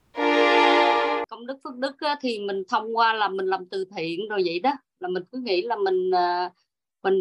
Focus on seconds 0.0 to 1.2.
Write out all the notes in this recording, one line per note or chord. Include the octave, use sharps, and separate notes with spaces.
D4 F4 G#4 A#4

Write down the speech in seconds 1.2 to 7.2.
công đức phước đức á, thì mình thông qua là mình làm từ thiện rồi vậy đó. Là mình cứ nghĩ là mình à, mình